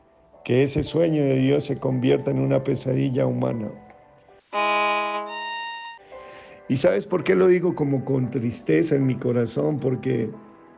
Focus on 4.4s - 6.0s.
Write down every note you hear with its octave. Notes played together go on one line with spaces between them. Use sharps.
G#3 E4
A#5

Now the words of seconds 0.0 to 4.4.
Que ese sueño de Dios se convierta en una pesadilla humana.